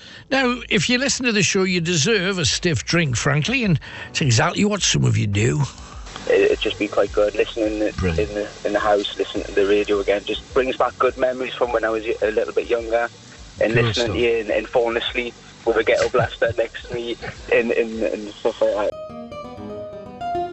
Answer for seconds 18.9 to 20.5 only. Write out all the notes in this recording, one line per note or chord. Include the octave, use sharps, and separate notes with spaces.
D#5
A#3
D5
B3
G#2
D#5
G3
B3
F5
F4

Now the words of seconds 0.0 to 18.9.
Now, if you listen to the show, you deserve a stiff drink, frankly, and it's exactly what some of you do. it, it'd just be quite good listening in the, in the in the house, listening to the radio again. Just brings back good memories from when I was a little bit younger, and Good listening stuff. to you and, and falling asleep with a ghetto blaster next to me, and, and, and stuff like that.